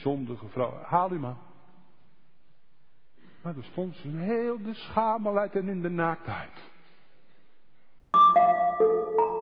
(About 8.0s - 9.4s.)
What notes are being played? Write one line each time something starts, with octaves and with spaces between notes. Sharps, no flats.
D6
F5
A4
A#5